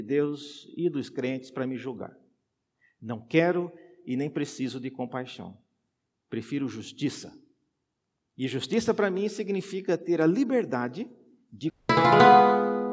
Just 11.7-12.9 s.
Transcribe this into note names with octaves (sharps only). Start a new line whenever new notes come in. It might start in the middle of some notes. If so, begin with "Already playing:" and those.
E4
E3
F4
G#3
B3